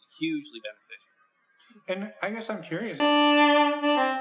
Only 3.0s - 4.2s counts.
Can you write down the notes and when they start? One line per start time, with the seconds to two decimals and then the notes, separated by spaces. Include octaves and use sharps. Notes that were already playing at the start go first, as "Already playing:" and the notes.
Already playing: D4
3.81 D4
3.96 C4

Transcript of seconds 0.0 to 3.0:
hugely beneficial. And I guess I'm curious.